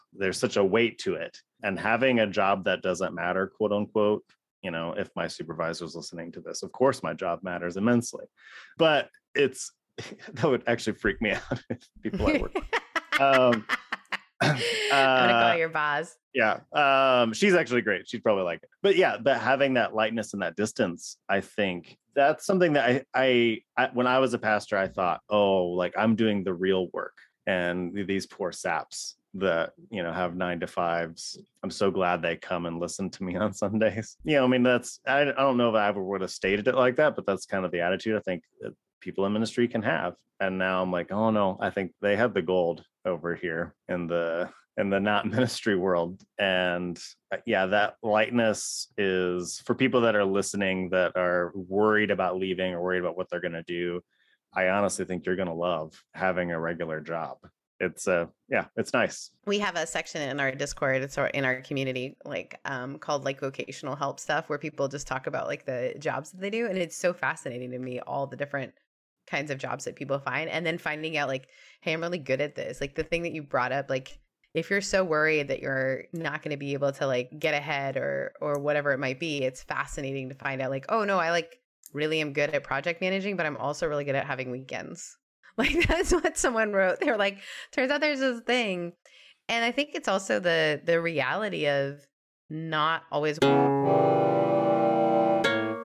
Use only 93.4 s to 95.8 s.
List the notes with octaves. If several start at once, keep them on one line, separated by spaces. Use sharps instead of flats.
C#3 E3 B3
A#2 E3 G3
A2 A#3 C#5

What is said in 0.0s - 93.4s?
there's such a weight to it and having a job that doesn't matter quote unquote you know if my supervisor is listening to this of course my job matters immensely but it's that would actually freak me out if people i work with um, I'm gonna call uh, your boss. Yeah. Um, she's actually great. She'd probably like it. But yeah, but having that lightness and that distance, I think that's something that I, I, I when I was a pastor, I thought, oh, like I'm doing the real work. And these poor saps that you know have nine to fives. I'm so glad they come and listen to me on sundays. You know i mean that's i, I don't know if i ever would have stated it like that but that's kind of the attitude i think people in ministry can have. And now i'm like oh no i think they have the gold over here in the in the not ministry world. And uh, yeah that lightness is for people that are listening that are worried about leaving or worried about what they're going to do i honestly think you're going to love having a regular job it's uh yeah it's nice. We have a section in our discord it's in our community like um called like vocational help stuff where people just talk about like the jobs that they do and it's so fascinating to me all the different kinds of jobs that people find and then finding out like hey i'm really good at this. Like the thing that you brought up like if you're so worried that you're not going to be able to like get ahead or or whatever it might be it's fascinating to find out like oh no i like really am good at project managing but i'm also really good at having weekends like that's what someone wrote. They're like turns out there's this thing. And i think it's also the the reality of not always